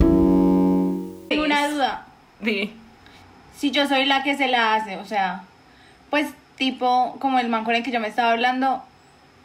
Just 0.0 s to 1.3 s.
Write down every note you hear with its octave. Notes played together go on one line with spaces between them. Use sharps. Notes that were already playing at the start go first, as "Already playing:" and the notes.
F#2 E4